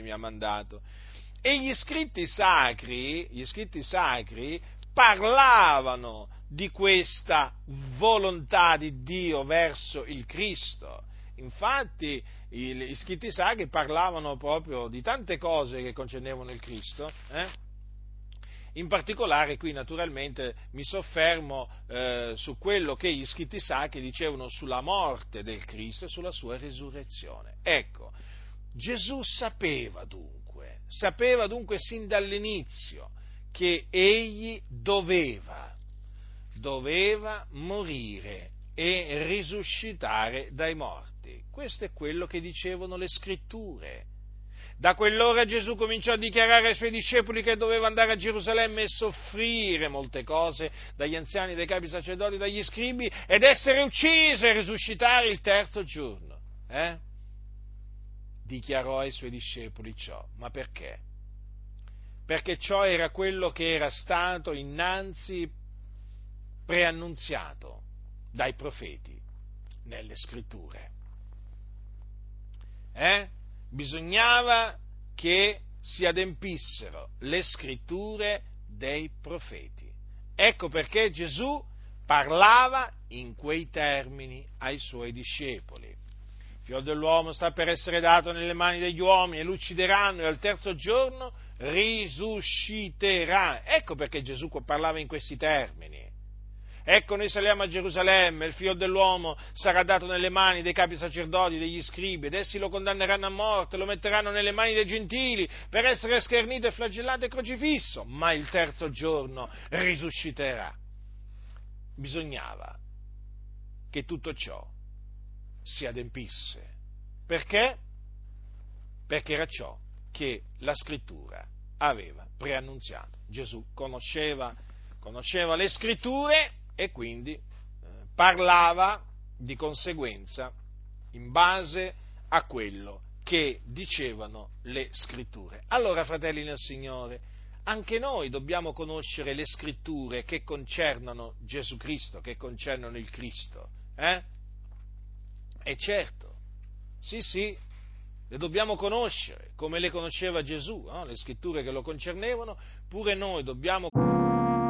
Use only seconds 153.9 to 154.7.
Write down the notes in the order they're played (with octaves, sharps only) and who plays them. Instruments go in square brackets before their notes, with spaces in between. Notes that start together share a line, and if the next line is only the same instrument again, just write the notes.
[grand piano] C#2 C#3 F3 B3 F4 [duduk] A#3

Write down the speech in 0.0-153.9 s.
mi ha mandato. E gli scritti sacri, gli scritti sacri parlavano di questa volontà di Dio verso il Cristo. Infatti gli scritti sacri parlavano proprio di tante cose che concernevano il Cristo. Eh? In particolare qui naturalmente mi soffermo eh, su quello che gli scritti sacri dicevano sulla morte del Cristo e sulla sua risurrezione. Ecco, Gesù sapeva dunque, sapeva dunque sin dall'inizio che egli doveva, doveva morire e risuscitare dai morti. Questo è quello che dicevano le scritture da quell'ora Gesù cominciò a dichiarare ai suoi discepoli che doveva andare a Gerusalemme e soffrire molte cose dagli anziani, dai capi sacerdoti, dagli scribi ed essere ucciso e risuscitare il terzo giorno. Eh? Dichiarò ai suoi discepoli ciò. Ma perché? Perché ciò era quello che era stato innanzi preannunziato dai profeti nelle scritture. Eh? Bisognava che si adempissero le scritture dei profeti. Ecco perché Gesù parlava in quei termini ai suoi discepoli. Il figlio dell'uomo sta per essere dato nelle mani degli uomini e lo uccideranno e al terzo giorno risusciterà. Ecco perché Gesù parlava in questi termini. Ecco, noi saliamo a Gerusalemme, il figlio dell'uomo sarà dato nelle mani dei capi sacerdoti, degli scribi, ed essi lo condanneranno a morte, lo metteranno nelle mani dei gentili per essere schernito e flagellato e crocifisso, ma il terzo giorno risusciterà. Bisognava che tutto ciò si adempisse. Perché? Perché era ciò che la scrittura aveva preannunziato. Gesù conosceva, conosceva le scritture e quindi eh, parlava di conseguenza in base a quello che dicevano le scritture. Allora, fratelli nel Signore, anche noi dobbiamo conoscere le scritture che concernono Gesù Cristo, che concernono il Cristo. Eh? E certo, sì, sì, le dobbiamo conoscere come le conosceva Gesù, no? le scritture che lo concernevano, pure noi dobbiamo